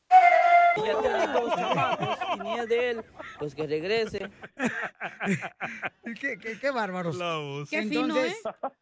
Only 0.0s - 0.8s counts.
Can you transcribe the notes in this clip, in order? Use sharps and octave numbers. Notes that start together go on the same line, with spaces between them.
F#5
F5
E5
F5